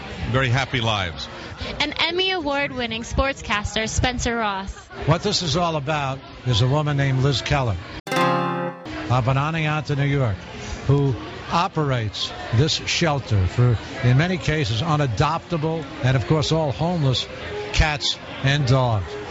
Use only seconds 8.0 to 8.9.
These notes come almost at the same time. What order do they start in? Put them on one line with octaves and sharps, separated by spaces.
G3 C4 F3 C#3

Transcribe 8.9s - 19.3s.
up in Oneonta, New York, who operates this shelter for, in many cases, unadoptable and, of course, all homeless cats and dogs.